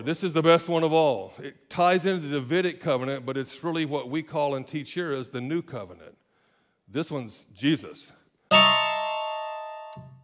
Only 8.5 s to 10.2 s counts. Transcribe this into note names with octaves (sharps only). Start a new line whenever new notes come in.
D#5 E5 A5 A#5 C6 C#6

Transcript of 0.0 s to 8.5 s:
This is the best one of all. It ties into the Davidic covenant, but it's really what we call and teach here as the new covenant. This one's Jesus.